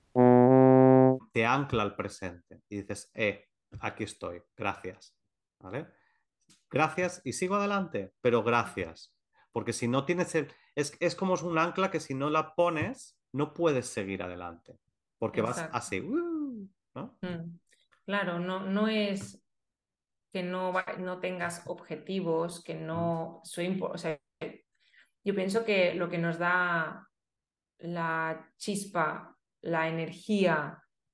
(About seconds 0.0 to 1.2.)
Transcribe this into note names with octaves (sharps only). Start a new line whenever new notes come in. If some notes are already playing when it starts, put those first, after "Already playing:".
B2
C3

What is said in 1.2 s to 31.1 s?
te ancla al presente y dices, eh, aquí estoy, gracias, ¿vale? Gracias y sigo adelante, pero gracias. Porque si no tienes el... Es, es como un ancla que si no la pones, no puedes seguir adelante. Porque vas así, uh, ¿no? Mm. Claro, no, no es que no, no tengas objetivos, que no... Soy, o sea, yo pienso que lo que nos da la chispa, la energía,